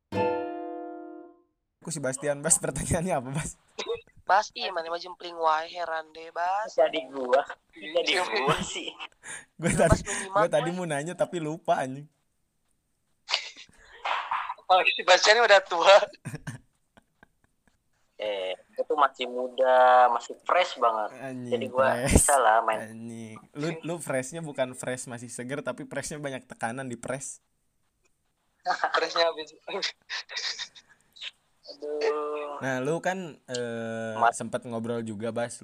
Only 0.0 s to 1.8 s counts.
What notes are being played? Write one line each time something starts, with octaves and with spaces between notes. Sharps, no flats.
D#4 F4 B4 F5 A5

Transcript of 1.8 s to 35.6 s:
ku si Bastian Bas. Pertanyaannya apa Bas bas iya mana mah jempling wae heran deh bas Jadi gua. Jadi gua sih. gue Bas tadi gue tadi mau nanya tapi lupa anjing apalagi si Bastian ini udah tua Eh, itu masih muda, masih fresh banget. anjing Jadi gua fresh. bisa lah main. Anjing. Lu lu freshnya bukan fresh masih seger tapi freshnya banyak tekanan di press. Presnya habis Aduh. Nah, lu kan eh, Mas. sempet ngobrol juga, Bas.